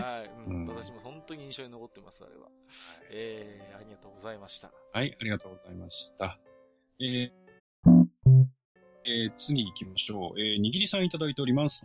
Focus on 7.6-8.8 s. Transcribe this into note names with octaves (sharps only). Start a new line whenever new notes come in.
F3 B3 D4
C3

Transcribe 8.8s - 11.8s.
えー、次行きましょう。えー、にぎりさんいただいております。